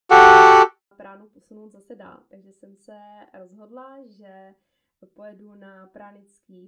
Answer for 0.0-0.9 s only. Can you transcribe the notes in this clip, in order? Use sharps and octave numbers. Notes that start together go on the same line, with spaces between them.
F#4 G4 A4 F#5